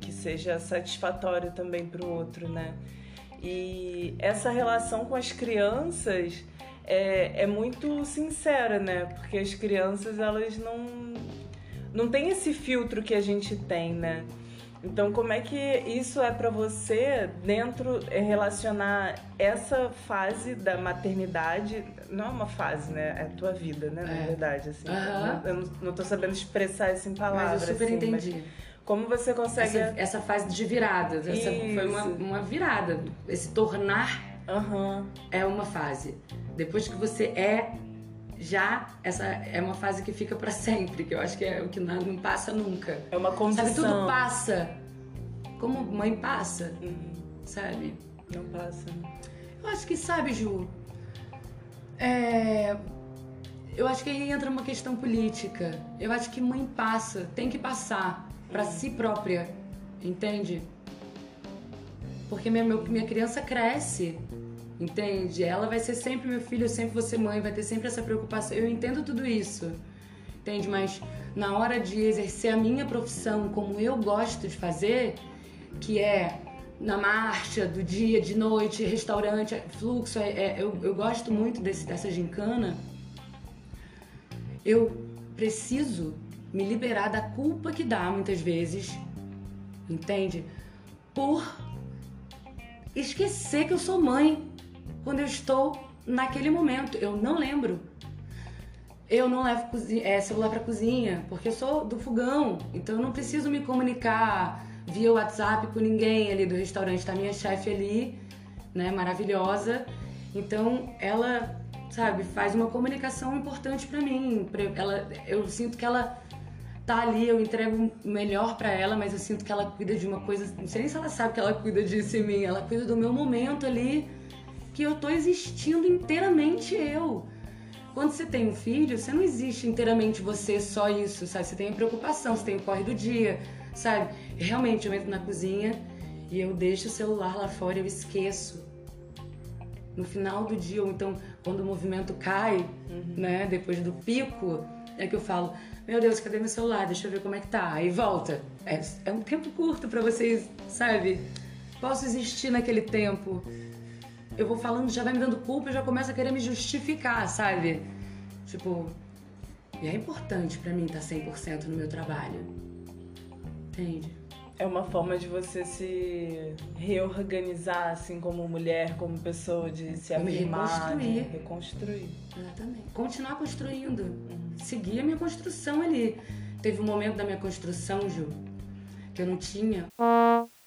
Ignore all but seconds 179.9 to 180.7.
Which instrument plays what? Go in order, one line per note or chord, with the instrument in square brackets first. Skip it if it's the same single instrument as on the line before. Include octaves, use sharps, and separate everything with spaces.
[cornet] A#3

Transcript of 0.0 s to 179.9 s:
que seja satisfatório também para o outro, né? E essa relação com as crianças é, é muito sincera, né? Porque as crianças elas não não tem esse filtro que a gente tem, né? Então, como é que isso é para você dentro é, relacionar essa fase da maternidade? Não é uma fase, né? É a tua vida, né? Na é. verdade, assim. Uhum. Eu não, não tô sabendo expressar isso em palavras. Mas eu super assim, entendi. Como você consegue. Essa, essa fase de virada. Essa foi uma, uma virada. Esse tornar uhum. é uma fase. Depois que você é já essa é uma fase que fica para sempre, que eu acho que é o que não, não passa nunca. É uma condição. Sabe, tudo passa. Como mãe passa, uhum. sabe? Não passa. Eu acho que, sabe, Ju, é... eu acho que aí entra uma questão política. Eu acho que mãe passa, tem que passar para uhum. si própria, entende? Porque minha, minha criança cresce entende? Ela vai ser sempre meu filho, eu sempre vou ser mãe, vai ter sempre essa preocupação. Eu entendo tudo isso, entende? Mas na hora de exercer a minha profissão como eu gosto de fazer, que é na marcha, do dia, de noite, restaurante, fluxo, é, é, eu, eu gosto muito desse, dessa gincana, eu preciso me liberar da culpa que dá muitas vezes, entende? Por esquecer que eu sou mãe quando eu estou naquele momento. Eu não lembro. Eu não levo é, celular para cozinha, porque eu sou do fogão, então eu não preciso me comunicar via WhatsApp com ninguém ali do restaurante. Tá minha chefe ali, né, maravilhosa. Então ela, sabe, faz uma comunicação importante para mim. Ela, eu sinto que ela tá ali, eu entrego melhor para ela, mas eu sinto que ela cuida de uma coisa, não sei nem se ela sabe que ela cuida disso em mim, ela cuida do meu momento ali que eu tô existindo inteiramente eu. Quando você tem um filho, você não existe inteiramente você, só isso, sabe? Você tem a preocupação, você tem o corre do dia, sabe? Realmente, eu entro na cozinha e eu deixo o celular lá fora, eu esqueço. No final do dia, ou então quando o movimento cai, uhum. né, depois do pico, é que eu falo: Meu Deus, cadê meu celular? Deixa eu ver como é que tá. Aí volta. É, é um tempo curto para vocês, sabe? Posso existir naquele tempo eu vou falando, já vai me dando culpa e já começa a querer me justificar, sabe? Tipo, e é importante para mim estar 100% no meu trabalho. Entende? É uma forma de você se reorganizar, assim, como mulher, como pessoa, de se afirmar, reconstruir. De reconstruir. Exatamente. Continuar construindo. Uhum. Seguir a minha construção ali. teve um momento da minha construção, Ju, que eu não tinha